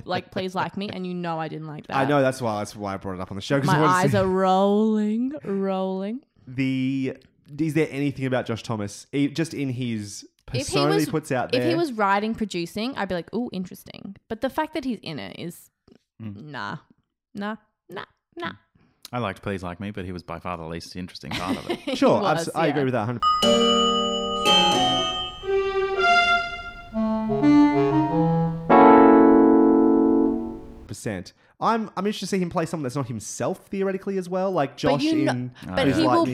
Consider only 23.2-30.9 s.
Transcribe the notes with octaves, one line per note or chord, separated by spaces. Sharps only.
D#6
G3 A#3 F#7
F3 F#3 G#4 E7 G7
C3 F#4
G4
F5
A3
C#3
D4
C#3
D#4
E3
A#3 C#4 E4 F#4 A4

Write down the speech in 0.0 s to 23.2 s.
Like, please like me. And you know I didn't like that. I know that's why that's why I brought it up on the show. My eyes see- are rolling, rolling. the is there anything about Josh Thomas just in his If he was he puts out there? if he was writing, producing, I'd be like, oh, interesting. But the fact that he's in it is mm. nah, nah, nah, nah. I liked Please Like Me, but he was by far the least interesting part of it. sure, was, abs- I agree with that 100.